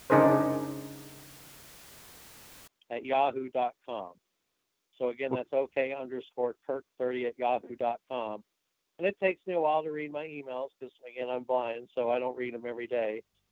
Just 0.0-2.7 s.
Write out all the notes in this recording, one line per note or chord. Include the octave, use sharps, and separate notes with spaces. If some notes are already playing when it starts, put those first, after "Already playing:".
C#3 D4 D#4 G#4 A#4 C5